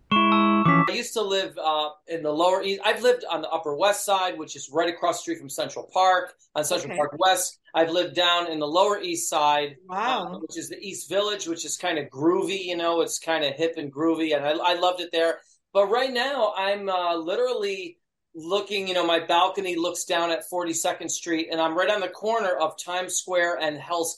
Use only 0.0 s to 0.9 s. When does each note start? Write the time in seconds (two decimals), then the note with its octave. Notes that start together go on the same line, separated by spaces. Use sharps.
0.11 G#3 E4 C#6 E7
0.32 A5 E6
0.65 E3 F3 C#4 D6 B6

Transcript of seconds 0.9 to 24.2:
used to live uh, in the lower east. I've lived on the Upper West Side, which is right across the street from Central Park on Central okay. Park West. I've lived down in the Lower East Side, uh, wow. which is the East Village, which is kind of groovy. You know, it's kind of hip and groovy, and I, I, loved it there. But right now, I'm uh, literally looking, you know, my balcony looks down at 42nd Street, and I'm right on the corner of Times Square and Hell's